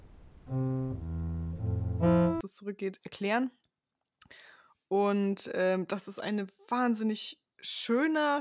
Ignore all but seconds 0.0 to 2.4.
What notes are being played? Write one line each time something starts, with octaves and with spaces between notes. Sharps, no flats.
C3
E2
F2 A2
F3 E4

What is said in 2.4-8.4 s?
das zurückgeht, erklären. Und ähm, das ist eine wahnsinnig schöner,